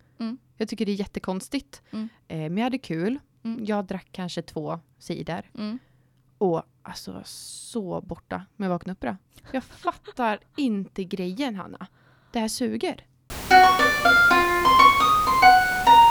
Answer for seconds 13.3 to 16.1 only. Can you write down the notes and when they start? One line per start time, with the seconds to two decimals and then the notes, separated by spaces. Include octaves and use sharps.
13.51 F#4
13.63 C#6
13.79 D5
14.05 F5
14.31 F4
14.65 C6
14.79 C#6
15.00 D#6
15.27 C6
15.42 F#5
15.87 A#5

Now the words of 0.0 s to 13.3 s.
Mm. Jag tycker det är jättekonstigt. Mm. Eh, men jag hade kul. Mm. Jag drack kanske två cider. Mm. Och alltså så borta jag vaknade upp idag. Jag fattar inte grejen Hanna. Det här suger.